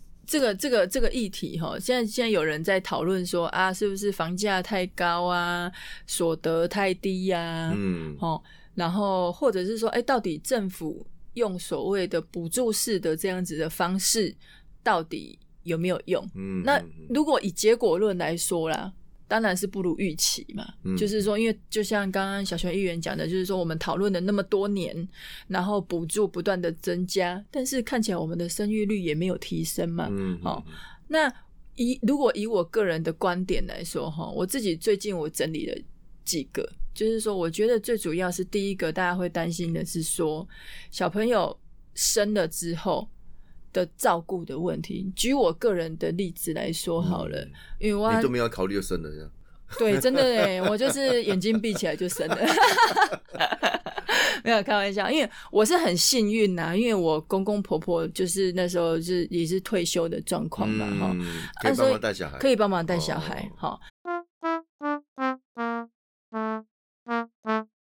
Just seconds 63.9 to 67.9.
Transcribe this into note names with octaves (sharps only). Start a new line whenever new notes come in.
F4
E4
D4
C4
A#3
A3
A#3
A3